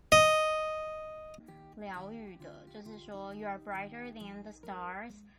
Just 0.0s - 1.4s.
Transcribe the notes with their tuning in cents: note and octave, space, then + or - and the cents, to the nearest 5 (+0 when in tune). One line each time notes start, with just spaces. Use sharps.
D#5 +0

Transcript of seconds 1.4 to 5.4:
疗愈的，就是说 You are brighter than the stars.